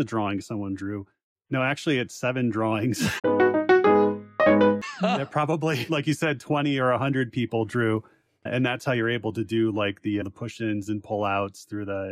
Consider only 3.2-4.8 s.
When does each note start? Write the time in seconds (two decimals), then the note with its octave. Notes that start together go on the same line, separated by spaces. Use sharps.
3.24 G#2 G#3 B3 B4
3.40 F#4
3.54 D#4
3.69 F#4
3.84 G#2 G#3 B3 G#4
4.40 D#5
4.46 G#2 G#3 B3 C#5
4.61 B4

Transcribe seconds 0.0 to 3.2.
drawing someone drew. No, actually it's seven drawings